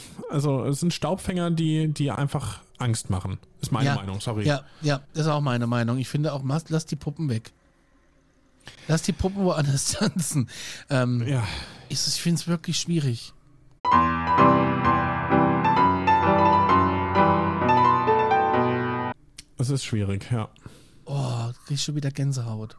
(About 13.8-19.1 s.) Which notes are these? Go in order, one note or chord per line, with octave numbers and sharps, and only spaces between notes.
B5
E2 C6
B5
C3 E3 G3 C6
E2 C6
C3 E3 G3
A5
F#2 B5
A5
E3 G3
B5
A5
B5
F#2 C6
E3 G3 B5
B2
A5
B5
C6
A3 A5
A5
G5
B2